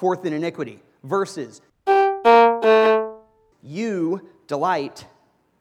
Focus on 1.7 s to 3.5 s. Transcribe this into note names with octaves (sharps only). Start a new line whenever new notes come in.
G4
A#3
A3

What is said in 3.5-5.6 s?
you delight